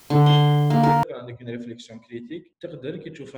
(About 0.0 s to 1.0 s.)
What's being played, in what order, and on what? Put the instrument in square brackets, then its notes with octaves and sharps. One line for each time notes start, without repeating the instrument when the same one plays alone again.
[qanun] D3
C6
A#3
A#4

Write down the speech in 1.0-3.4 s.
tu as une réflexion critique, tu as